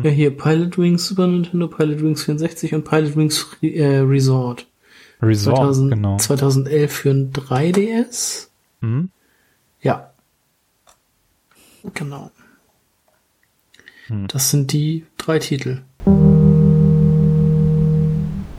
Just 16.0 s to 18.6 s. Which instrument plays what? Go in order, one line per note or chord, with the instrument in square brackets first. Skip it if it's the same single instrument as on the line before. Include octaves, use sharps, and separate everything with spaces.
[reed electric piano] E2 G3 [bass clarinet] D#3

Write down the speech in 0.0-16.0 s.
Ja, hier Pilot Wings Super Nintendo, Pilot Wings 64 und Pilot Wings äh, Resort. Resort, 2000, genau. 2011 für ein 3DS. Mhm. Ja. Genau. Hm. Das sind die drei Titel.